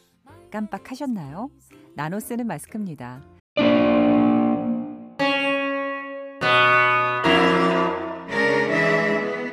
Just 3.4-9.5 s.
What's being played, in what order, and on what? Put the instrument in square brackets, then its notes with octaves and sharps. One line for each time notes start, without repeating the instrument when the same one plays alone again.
[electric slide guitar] A#3 D4 D5
[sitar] C#4
B2 B3
F2 E4 A#4
[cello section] C#3 G#3 C#4 D4 A#4
E3 G#3 D4 E5
B3